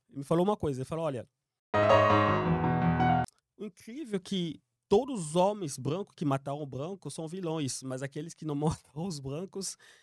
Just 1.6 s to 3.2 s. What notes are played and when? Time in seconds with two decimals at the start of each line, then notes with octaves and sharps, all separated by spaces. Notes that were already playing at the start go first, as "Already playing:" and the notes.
1.74 G#2 D#5
1.83 E5
1.89 G#2 C#5 D#5
2.10 G#2
2.28 G#1
2.45 E2
2.64 B2
2.82 E2
2.99 B2 F#5
3.09 F5